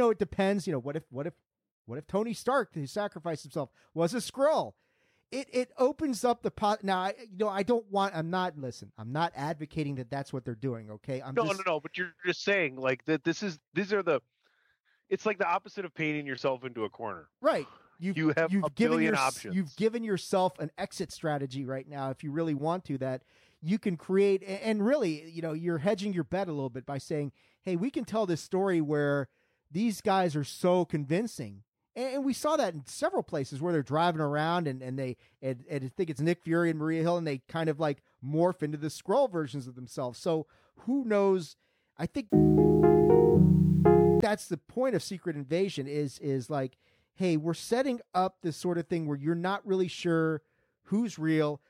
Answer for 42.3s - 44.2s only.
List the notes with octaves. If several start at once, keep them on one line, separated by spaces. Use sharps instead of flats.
D#2 D#3 G#3 D#4 F#4
F4 G#4
F4 G#4
F#4 A#4
F2 D#3 F#3
F4 G#4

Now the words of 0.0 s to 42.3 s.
know it depends. You know, what if what if what if Tony Stark, who sacrificed himself, was a Skrull? It it opens up the pot. Now, I, you know, I don't want. I'm not. Listen, I'm not advocating that that's what they're doing. Okay, I'm no just no no but you're just saying like that this is these are the it's like the opposite of painting yourself into a corner right. You've, You have you've a given billion your- options. You've given yourself an exit strategy right now, if you really want to. That you can create, and really, you know, you're hedging your bet a little bit by saying, "Hey, we can tell this story where these guys are so convincing." And and we saw that in several places where they're driving around and, and they and, and I think it's Nick Fury and Maria Hill and they kind of like morph into the Skrull versions of themselves. So who knows? I think